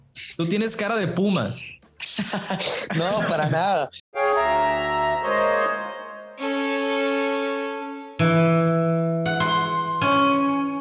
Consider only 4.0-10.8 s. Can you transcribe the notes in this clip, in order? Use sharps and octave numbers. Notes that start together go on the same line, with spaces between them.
G#4 C#5 F5 G5
D2 E5 A#5
G#3 A#3 C5 C#5 D#5
C#4 A4
E3
F#5
C6
C#4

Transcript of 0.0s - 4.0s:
Tú tienes cara de puma. no, para nada.